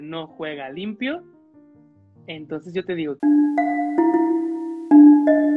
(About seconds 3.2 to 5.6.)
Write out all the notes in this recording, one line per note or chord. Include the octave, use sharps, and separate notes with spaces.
D4
F5
E4
E4
D4
D#5